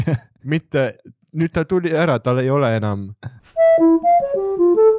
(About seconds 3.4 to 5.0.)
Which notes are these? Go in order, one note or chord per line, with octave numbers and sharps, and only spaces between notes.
E5
E4
F5
C#5
G4
F4
A4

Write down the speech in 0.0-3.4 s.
mitte, nüüd ta tuli ära, tal ei ole enam,